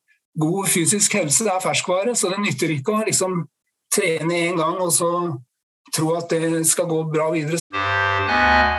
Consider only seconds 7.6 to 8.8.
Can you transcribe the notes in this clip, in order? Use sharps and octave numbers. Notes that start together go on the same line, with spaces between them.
G2 G4 C5
D2 B3 D#5 G#5 F#6